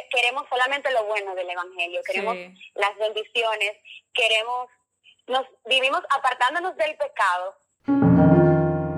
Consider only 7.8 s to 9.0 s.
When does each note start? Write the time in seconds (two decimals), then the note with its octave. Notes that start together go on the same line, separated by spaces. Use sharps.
7.88 C#4
8.02 F2
8.17 D#3
8.32 F4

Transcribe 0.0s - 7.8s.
queremos solamente lo bueno del Evangelio, queremos las bendiciones, queremos nos vivimos apartándonos del pecado